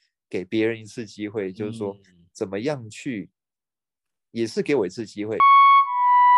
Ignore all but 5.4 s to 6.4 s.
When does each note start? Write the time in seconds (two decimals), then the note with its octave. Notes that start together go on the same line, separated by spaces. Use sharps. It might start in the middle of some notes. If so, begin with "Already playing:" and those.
Already playing: C#6
5.87 B5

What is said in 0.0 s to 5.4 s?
给别人一次机会，就是说怎么样去，也是给我一次机会。